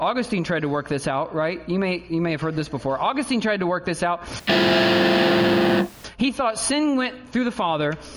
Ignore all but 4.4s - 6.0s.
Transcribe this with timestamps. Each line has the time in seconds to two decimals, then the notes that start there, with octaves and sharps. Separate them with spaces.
4.49 G3 A3 C4 E4 F4